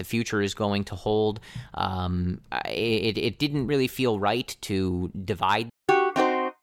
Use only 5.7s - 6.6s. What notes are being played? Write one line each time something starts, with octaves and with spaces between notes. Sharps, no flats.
F#4 G4
C4 D#4 F#4 C5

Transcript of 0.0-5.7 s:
future is going to hold. Um, it, it didn't really feel right to divide